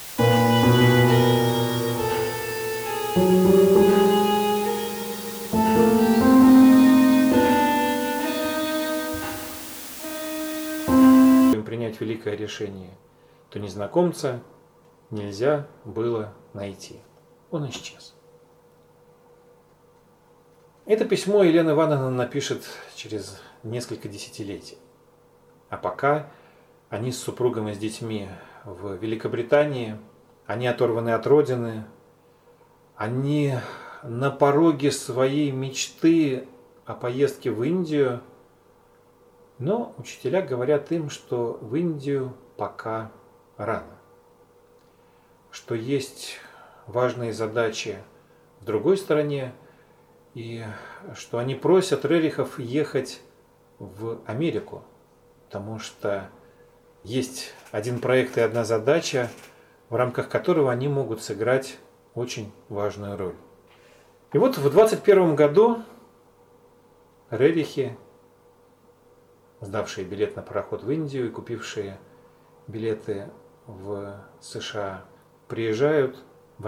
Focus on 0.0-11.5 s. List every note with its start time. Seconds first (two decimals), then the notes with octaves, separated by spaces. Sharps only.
0.18 A#2 B4
0.63 B2
1.07 A#4
1.97 A4
2.86 G#4
3.16 F#3
3.45 G3
3.75 G#3 G#4
4.65 A#4
5.53 A3 A4
5.76 A#3
5.98 G4
6.21 C4
6.42 C4 D#4
7.31 B3 D4
8.21 D#4
10.00 D#4
10.88 C4 E4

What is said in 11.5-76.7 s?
им принять великое решение, то незнакомца нельзя было найти. Он исчез. Это письмо Елена Ивановна напишет через несколько десятилетий. А пока они с супругом и с детьми в Великобритании, они оторваны от родины, они на пороге своей мечты о поездке в Индию, но учителя говорят им, что в Индию пока рано что есть важные задачи в другой стороне, и что они просят Рерихов ехать в Америку, потому что есть один проект и одна задача, в рамках которого они могут сыграть очень важную роль. И вот в 21 году Рерихи, сдавшие билет на пароход в Индию и купившие билеты в США, приезжают в